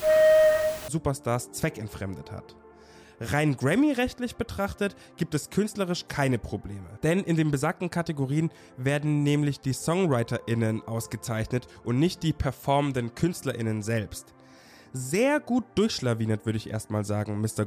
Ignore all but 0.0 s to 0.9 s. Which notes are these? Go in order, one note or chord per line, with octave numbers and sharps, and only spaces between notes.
D#5